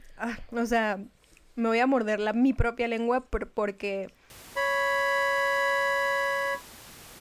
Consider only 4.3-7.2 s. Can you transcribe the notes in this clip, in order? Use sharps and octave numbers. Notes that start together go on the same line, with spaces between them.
C#5 B5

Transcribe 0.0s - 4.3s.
ah, o sea, me voy a morder la, mi propia lengua porque